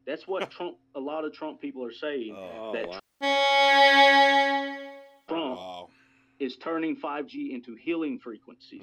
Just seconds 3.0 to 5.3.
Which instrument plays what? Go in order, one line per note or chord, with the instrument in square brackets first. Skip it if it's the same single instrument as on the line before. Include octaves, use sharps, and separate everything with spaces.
[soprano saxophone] C#4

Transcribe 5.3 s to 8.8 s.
Trump is turning 5G into healing frequencies.